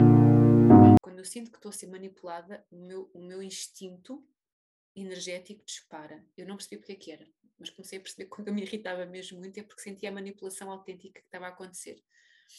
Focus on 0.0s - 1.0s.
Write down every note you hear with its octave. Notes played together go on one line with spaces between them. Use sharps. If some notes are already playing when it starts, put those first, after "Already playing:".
Already playing: A#2 D3
G#2 B2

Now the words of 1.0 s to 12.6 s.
Quando eu sinto que estou a ser manipulada, o meu, o meu instinto energético dispara. Eu não percebi porque é que era, mas comecei a perceber que quando eu me irritava mesmo muito é porque sentia a manipulação autêntica que estava a acontecer.